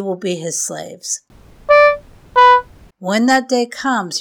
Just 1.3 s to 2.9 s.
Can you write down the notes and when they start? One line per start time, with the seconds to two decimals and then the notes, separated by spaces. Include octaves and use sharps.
1.70 D5
2.36 B4